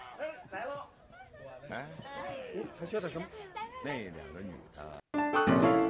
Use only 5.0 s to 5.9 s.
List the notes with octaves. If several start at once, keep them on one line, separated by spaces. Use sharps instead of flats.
D4 A5
A4 G5 C#6 D#6 F#6
A#1 C3 C#4
E4 A4 C#5 F5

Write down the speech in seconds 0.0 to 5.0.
哎，来了。哎，哎还缺点什么？那两个女的。